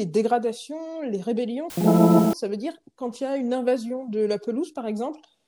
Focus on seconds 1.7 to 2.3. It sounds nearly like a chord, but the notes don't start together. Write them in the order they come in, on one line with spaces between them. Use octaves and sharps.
F3 G#3 A3 E4